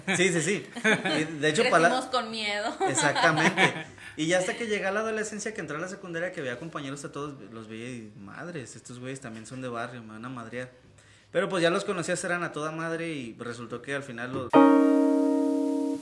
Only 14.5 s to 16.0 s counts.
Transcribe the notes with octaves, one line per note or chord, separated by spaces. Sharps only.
C#4 D#4 A#4 D#5 A#5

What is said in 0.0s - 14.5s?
Sí, sí, sí. Y de hecho, para Crecimos con miedo. Exactamente. Y ya hasta que llegué a la adolescencia, que entré a la secundaria, que veía compañeros a todos, los veía y madres, estos güeyes también son de barrio, me van a madrear. Pero pues ya los conocías, eran a toda madre y resultó que al final los,